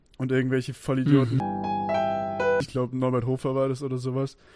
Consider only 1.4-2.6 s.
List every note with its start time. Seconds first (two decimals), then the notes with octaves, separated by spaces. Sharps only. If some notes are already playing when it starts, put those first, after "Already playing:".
Already playing: G1 G2 E3 G5 G#5
1.64 G#5
1.89 E5
1.94 G5
2.40 B4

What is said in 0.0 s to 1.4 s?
Und irgendwelche Vollidioten, Mhm.